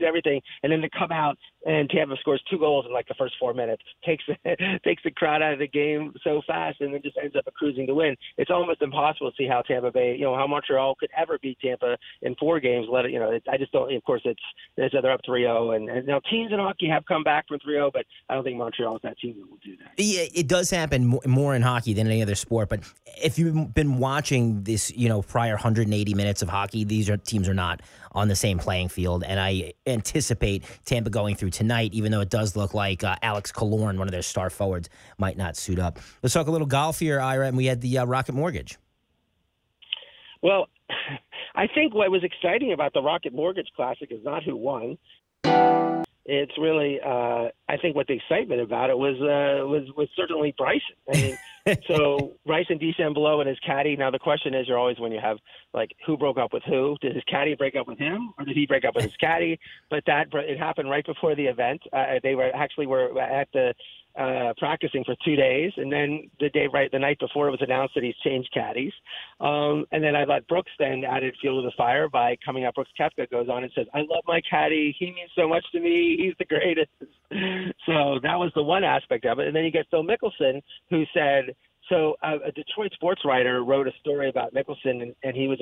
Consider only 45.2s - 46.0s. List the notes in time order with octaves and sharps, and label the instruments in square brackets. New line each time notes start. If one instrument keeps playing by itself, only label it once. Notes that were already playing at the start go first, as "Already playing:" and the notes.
[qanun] E3 G3 B3 D4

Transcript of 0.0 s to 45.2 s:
everything. And then to come out and Tampa scores two goals in like the first four minutes, takes takes the crowd out of the game so fast, and then just ends up cruising to win. It's almost impossible to see how Tampa Bay, you know, how Montreal could ever beat Tampa in four games. Let it, you know, it, I just don't. Of course, it's it's they're up 3-0, and, and now teams in hockey have come back from 3-0, but I don't think Montreal is that team that will do that. Yeah, it does happen more in hockey than any other sport. But if you've been watching this, you know, prior 180 minutes of hockey, these are teams are not on the same playing field, and I anticipate Tampa going through tonight, even though it does look like uh, Alex Killorn, one of their star forwards, might not suit up. Let's talk a little golf here, Ira, and we had the uh, Rocket Mortgage. Well, I think what was exciting about the Rocket Mortgage Classic is not who won.